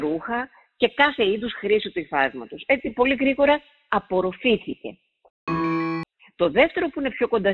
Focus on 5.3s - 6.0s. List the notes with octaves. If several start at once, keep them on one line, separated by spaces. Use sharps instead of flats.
E3 C#6
D7
B6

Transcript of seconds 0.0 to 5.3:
ρούχα και κάθε είδους χρήση του υφάσματος. Έτσι, πολύ γρήγορα απορροφήθηκε.